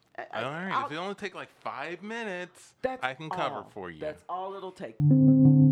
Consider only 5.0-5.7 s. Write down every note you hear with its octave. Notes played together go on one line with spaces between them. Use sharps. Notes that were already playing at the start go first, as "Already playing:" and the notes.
Already playing: D3
C4
C4
D3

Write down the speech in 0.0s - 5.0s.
I, I- All right, I'll- if it only take like five minutes, that's I can cover all. for you. That's all it'll take.